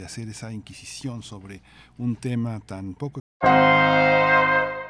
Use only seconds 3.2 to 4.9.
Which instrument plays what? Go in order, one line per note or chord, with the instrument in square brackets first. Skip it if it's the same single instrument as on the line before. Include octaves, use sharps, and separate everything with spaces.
[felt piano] G#1 C4 F#5 [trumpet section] D#4 C5 [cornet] F5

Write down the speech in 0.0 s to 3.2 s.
hacer esa inquisición sobre un tema tan poco